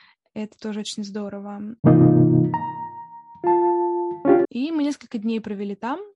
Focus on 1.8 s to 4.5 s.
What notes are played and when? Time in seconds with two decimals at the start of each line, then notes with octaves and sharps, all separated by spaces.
1.84 G#2 C3 E3 A#3 D#4 F4
2.54 A#5
3.44 F4 A5
4.25 C#4 D4 F4 G4